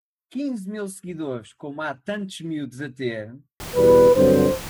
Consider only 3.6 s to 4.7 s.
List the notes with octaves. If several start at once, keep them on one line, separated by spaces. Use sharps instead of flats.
E2 B2 G3 B4
G2 D3 F#3 C4 C5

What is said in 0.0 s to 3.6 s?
15 mil seguidores, como há tantos miúdos a ter,